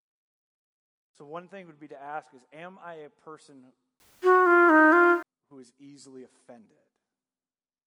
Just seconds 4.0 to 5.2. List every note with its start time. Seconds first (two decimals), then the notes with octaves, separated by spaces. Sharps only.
4.24 F#4
4.46 F4
4.69 D#4
4.93 F4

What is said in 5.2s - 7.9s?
who is easily offended?